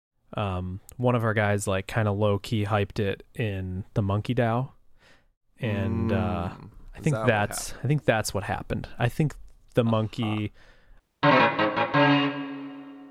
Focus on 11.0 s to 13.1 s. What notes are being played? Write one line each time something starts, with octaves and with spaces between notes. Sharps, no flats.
C#3
B2
A2
G#2
A2
C#3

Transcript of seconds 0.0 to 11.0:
um, one of our guys like kind of low key hyped it in the monkey DAO. And uh, Mm. I think that that's I think that's what happened. I think the monkey